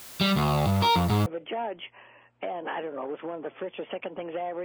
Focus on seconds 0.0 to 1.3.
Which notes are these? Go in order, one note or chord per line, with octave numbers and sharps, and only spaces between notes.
G3
D2
G2
A#4
F2
G#2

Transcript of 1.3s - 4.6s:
of a judge and I don't know, it was one of the first or second things I ever